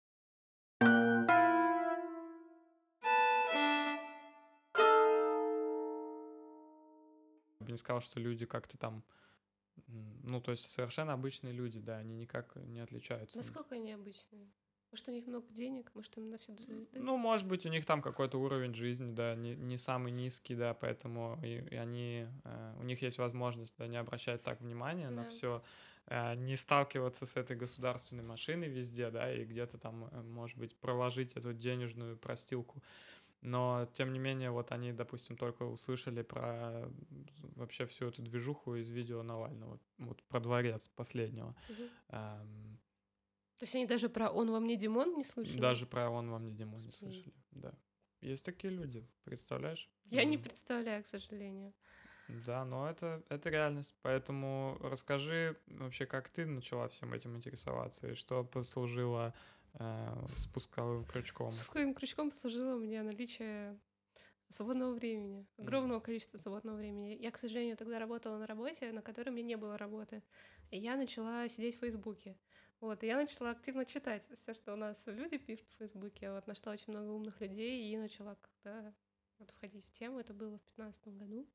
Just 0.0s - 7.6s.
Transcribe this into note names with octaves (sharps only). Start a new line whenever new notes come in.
A#2 G5 F#6
E4 F4
B4 A5
D4 E5
D#4 A4 F5 F6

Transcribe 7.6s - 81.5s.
бы не сказал, что люди как-то там, ну, то есть совершенно обычные люди, да, они никак не отличаются. Насколько они обычные? Может, у них много денег? Может, им на все звезды? Ну, может быть, у них там какой-то уровень жизни, да, не, не самый низкий, да, поэтому и, и они, э, у них есть возможность, да, не обращать так внимания на Да. все, не сталкиваться с этой государственной машиной везде, да, и где-то там, э, может быть, проложить эту денежную простилку. Но, тем не менее, вот они, допустим, только услышали про вообще всю эту движуху из видео Навального, вот про дворец последнего. Мгм. Эм, То есть они даже про «Он вам не Димон» не слышали? даже про он вам не Димон не слышали. Да. Есть такие люди, представляешь? Я не М, представляю, к сожалению. Да, но это, это реальность. Поэтому расскажи вообще, как ты начала всем этим интересоваться и что послужило э, спусковым крючком. Спусковым крючком послужило мне наличие свободного времени, огромного количества свободного времени. Я, к сожалению, тогда работала на работе, на которой мне не было работы. И я начала сидеть в Фейсбуке. Вот, и я начала активно читать все, что у нас люди пишут в Фейсбуке. Вот, нашла очень много умных людей и начала как-то вот, входить в тему. Это было в 2015 году.